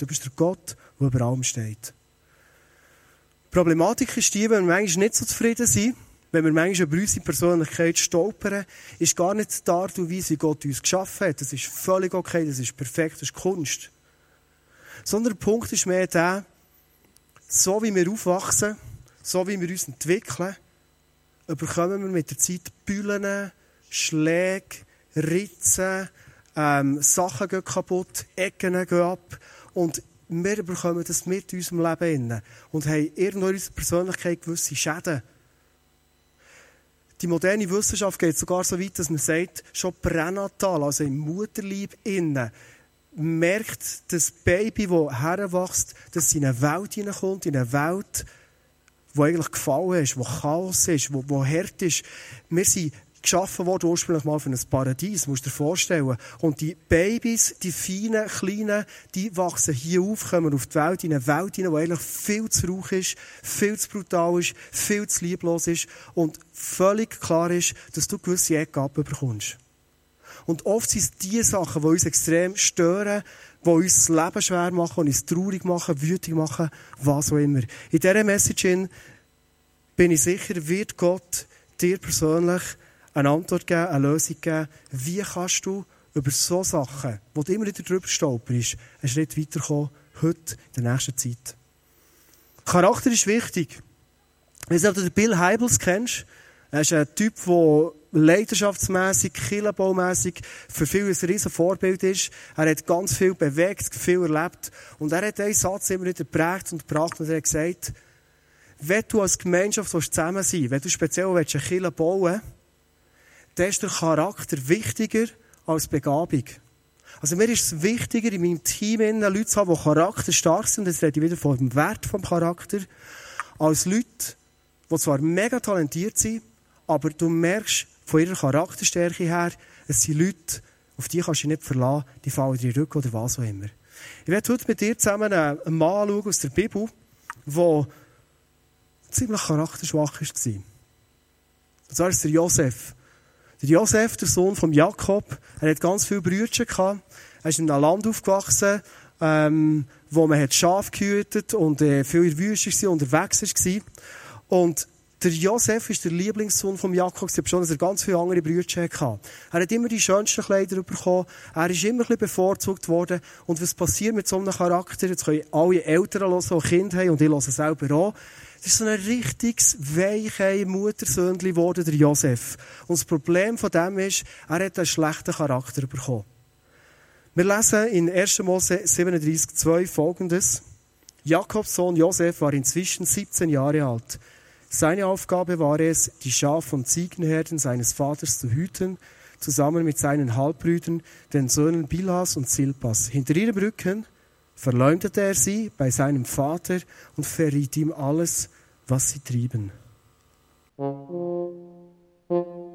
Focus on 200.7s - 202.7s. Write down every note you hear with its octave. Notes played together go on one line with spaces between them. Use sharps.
C#3
F3
F3